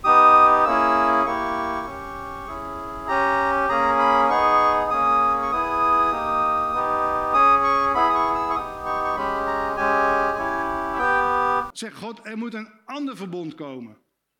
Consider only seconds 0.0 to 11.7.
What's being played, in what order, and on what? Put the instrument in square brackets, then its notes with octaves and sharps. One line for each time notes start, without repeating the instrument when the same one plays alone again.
[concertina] B3 D#4 G4 D#6
A#3 C#4 E4 G#4 E6
A#3 E4 G4 C#6
C#4 G4
C#4 E4 G#4
C#4 G4 A#5
A#3 C#4 G#4 A#5
B5
B3 D#4 G#4 C#6
A#3 C#4 G#4 D#6
C#6
B3 E4 G#4 D#6
A#3 D#4 G4
B3 D#4 G4
C#4 G#4 D#6
C#6
B3 E4 G#4 B5
D#6
C#6
E6
C#6
B3 D#4 G4 D#6
C#6
C#6
G#3 C#4 G4 B5
A#5
G#3 C#4 G4 G#5
C#4 E4 G4
E5
B3 G4 G5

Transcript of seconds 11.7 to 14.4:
zegt God, er moet een ander verbond komen.